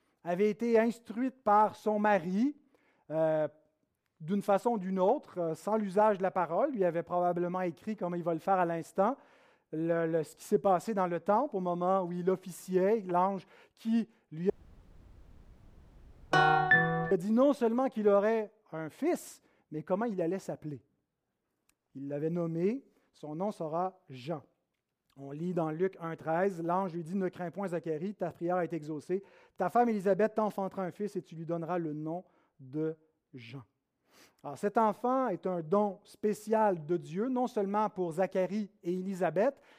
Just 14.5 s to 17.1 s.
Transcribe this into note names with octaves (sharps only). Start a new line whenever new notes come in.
D#3 F#4
E3 A6